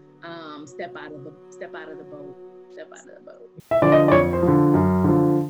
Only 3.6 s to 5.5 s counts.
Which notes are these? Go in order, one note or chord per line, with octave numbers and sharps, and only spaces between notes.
E5
D3 F3 D5
D#5
D5
F2 C#5
C5
F3
D3
F#2
D3 F3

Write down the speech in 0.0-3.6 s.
Um, step out of the step out of the boat, step out of the boat.